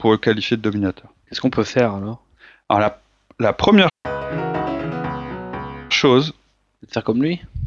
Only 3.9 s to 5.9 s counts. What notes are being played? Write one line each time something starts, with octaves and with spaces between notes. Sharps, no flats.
C#2 B4 D#5
B4 D#5
C#3 E3
F#4 A#4
C#2 D#4 F#4
C#4 E4
C#3 E3 C#4
B3
C#2
B2 F#3
C#2